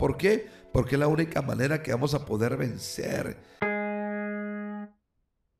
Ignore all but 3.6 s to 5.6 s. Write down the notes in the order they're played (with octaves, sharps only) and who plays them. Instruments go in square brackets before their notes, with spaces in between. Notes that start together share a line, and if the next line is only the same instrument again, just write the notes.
[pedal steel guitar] G#3 G#4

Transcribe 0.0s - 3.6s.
¿Por qué? Porque es la única manera que vamos a poder vencer.